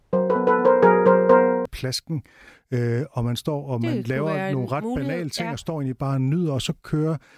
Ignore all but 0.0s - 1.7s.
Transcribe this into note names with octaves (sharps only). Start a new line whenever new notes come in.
F#3 A#4 C5
A4 B4
B3
A4 B4
B3
A#4 C5
F#3 G#4 A#4
F#3 A#4 C5
B3 A#4 C5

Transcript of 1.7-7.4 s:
plasken, øh, og man står og Det man laver en nogle ret mulighed, banale ting, ja. og står egentlig bare og nyder, og så kører,